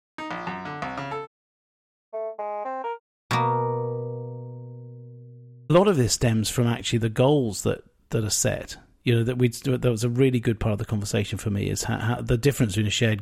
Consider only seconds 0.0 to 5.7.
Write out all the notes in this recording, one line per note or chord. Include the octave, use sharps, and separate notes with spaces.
D#4
A#1
F#2
D3
C2
C#3
A4
A3
G#3
C4
A#4
B2 A#3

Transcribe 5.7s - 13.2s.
lot of this stems from actually the goals that that are set. You know that we that was a really good part of the conversation for me is how, how the difference between a shared